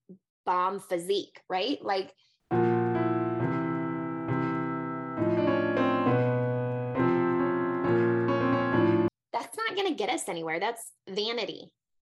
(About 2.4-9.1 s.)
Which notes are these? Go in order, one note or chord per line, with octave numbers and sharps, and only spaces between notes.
A#2 F3 F#4
E4
C3 E3
C3 E3
A2 F3 D#4
D4
C#4
C4
B2 B3
C3 F3 C4
C#4
A#2 F3 C#4
C#4
C4
C#4
A2 F3 D4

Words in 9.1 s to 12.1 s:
that's not going to get us anywhere. That's vanity.